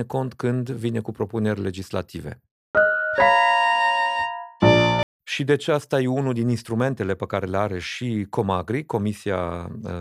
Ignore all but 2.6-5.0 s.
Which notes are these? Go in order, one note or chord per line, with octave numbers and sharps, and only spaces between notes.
D#5 F6 F#6
C#5 F5 A#5 B5 G#6 B6
A#1 D5